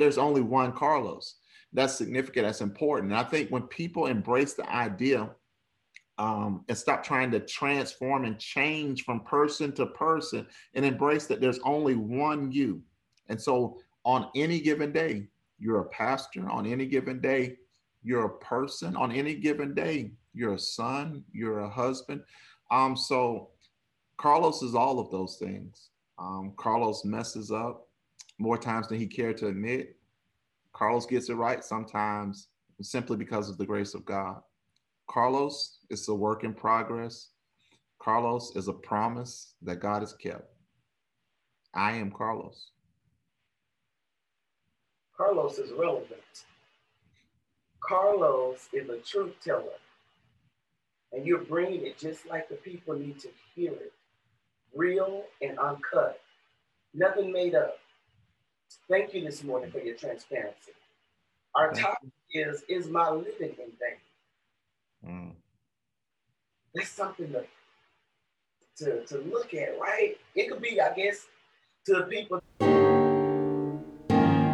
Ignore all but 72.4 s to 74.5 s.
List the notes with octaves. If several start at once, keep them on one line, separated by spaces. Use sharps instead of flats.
D3 A#3 D#4 G4 C#5
D#3 F3 A#3 C#4